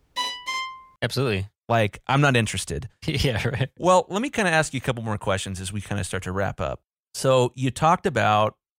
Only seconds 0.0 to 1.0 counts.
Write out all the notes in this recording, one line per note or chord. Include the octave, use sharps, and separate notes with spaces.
B5
C6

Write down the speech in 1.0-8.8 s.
Absolutely. Like I'm not interested. yeah, right. Well, let me kind of ask you a couple more questions as we kind of start to wrap up. So you talked about